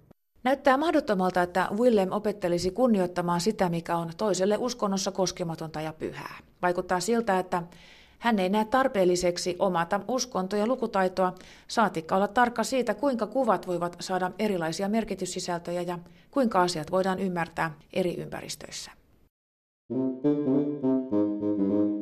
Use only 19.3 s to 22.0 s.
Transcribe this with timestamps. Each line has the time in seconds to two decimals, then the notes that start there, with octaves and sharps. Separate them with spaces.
19.90 A#2
19.94 C3
20.24 D3
20.46 C3
20.53 D3
20.83 C3
21.12 G#2
21.41 G#2
21.58 G2
21.69 G#2